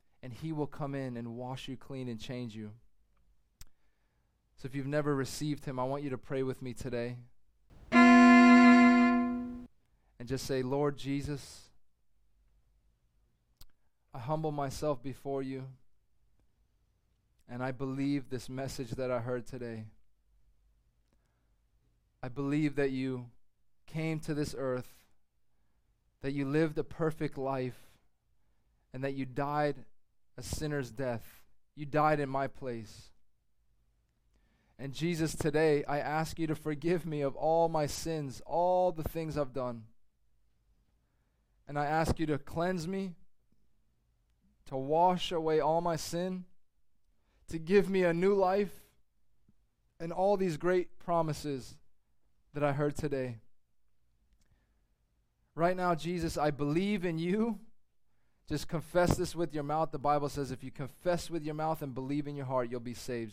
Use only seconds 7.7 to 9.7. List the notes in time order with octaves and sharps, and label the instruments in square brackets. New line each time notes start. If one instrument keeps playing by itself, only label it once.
[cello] B3 F4